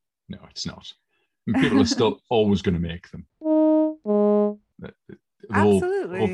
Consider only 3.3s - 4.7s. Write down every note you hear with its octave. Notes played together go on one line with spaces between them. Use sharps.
D#4
G#3